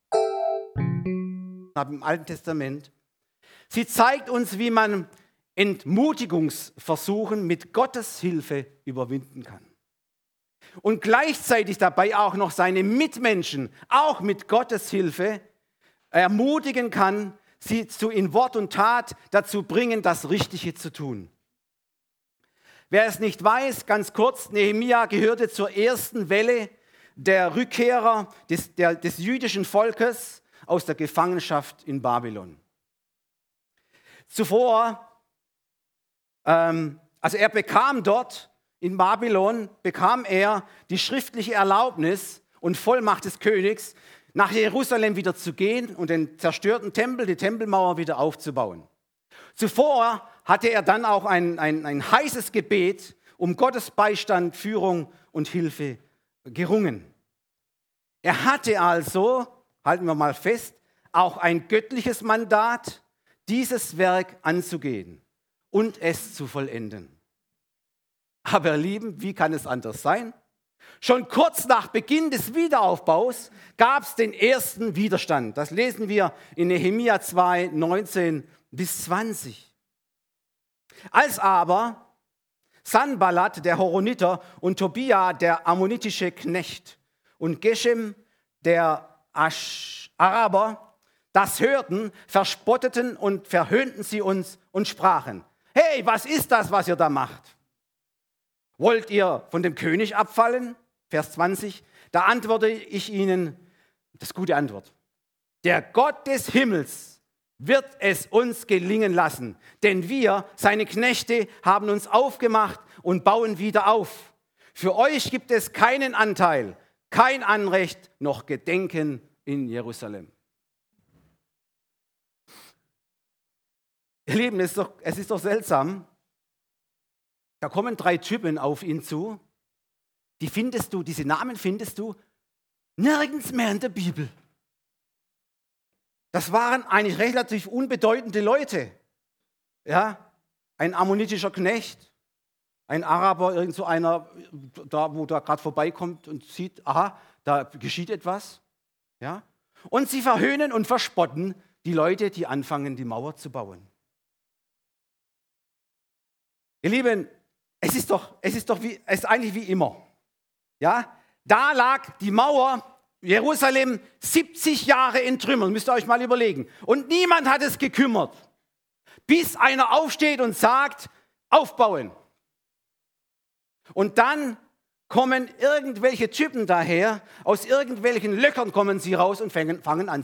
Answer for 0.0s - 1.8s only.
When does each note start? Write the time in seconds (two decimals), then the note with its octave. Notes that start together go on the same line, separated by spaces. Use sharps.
0.12 G4 A4 E5 F5 G5
0.76 A#2 C#3 F3
1.06 F#3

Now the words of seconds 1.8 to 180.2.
habe im Alten Testament, sie zeigt uns, wie man Entmutigungsversuchen mit Gottes Hilfe überwinden kann. Und gleichzeitig dabei auch noch seine Mitmenschen, auch mit Gottes Hilfe, ermutigen kann, sie zu in Wort und Tat dazu bringen, das Richtige zu tun. Wer es nicht weiß, ganz kurz, Nehemia gehörte zur ersten Welle der Rückkehrer des, der, des jüdischen Volkes aus der Gefangenschaft in Babylon. Zuvor, ähm, also er bekam dort in Babylon, bekam er die schriftliche Erlaubnis und Vollmacht des Königs, nach Jerusalem wieder zu gehen und den zerstörten Tempel, die Tempelmauer wieder aufzubauen. Zuvor hatte er dann auch ein, ein, ein heißes Gebet um Gottes Beistand, Führung und Hilfe gerungen. Er hatte also, halten wir mal fest, auch ein göttliches Mandat, dieses Werk anzugehen und es zu vollenden. Aber Lieben, wie kann es anders sein? Schon kurz nach Beginn des Wiederaufbaus gab es den ersten Widerstand. Das lesen wir in Nehemia 2, 19 bis 20. Als aber Sanballat, der Horoniter, und Tobia, der ammonitische Knecht, und Geshem, der Asch Araber, das hörten, verspotteten und verhöhnten sie uns und sprachen, hey, was ist das, was ihr da macht? Wollt ihr von dem König abfallen? Vers 20. Da antworte ich ihnen, das ist gute Antwort. Der Gott des Himmels wird es uns gelingen lassen, denn wir, seine Knechte, haben uns aufgemacht und bauen wieder auf. Für euch gibt es keinen Anteil, kein Anrecht noch Gedenken in Jerusalem. Ihr Lieben, es ist doch, es ist doch seltsam. Da kommen drei Typen auf ihn zu die findest du, diese Namen findest du nirgends mehr in der Bibel. Das waren eigentlich relativ unbedeutende Leute. Ja, ein ammonitischer Knecht, ein Araber, irgend so einer, da, wo da gerade vorbeikommt und sieht, aha, da geschieht etwas. Ja, und sie verhöhnen und verspotten die Leute, die anfangen, die Mauer zu bauen. Ihr Lieben, es ist doch, es ist doch wie, es ist eigentlich wie immer. Ja, da lag die Mauer Jerusalem 70 Jahre in Trümmern, müsst ihr euch mal überlegen. Und niemand hat es gekümmert, bis einer aufsteht und sagt, aufbauen. Und dann kommen irgendwelche Typen daher, aus irgendwelchen Löchern kommen sie raus und fangen, fangen an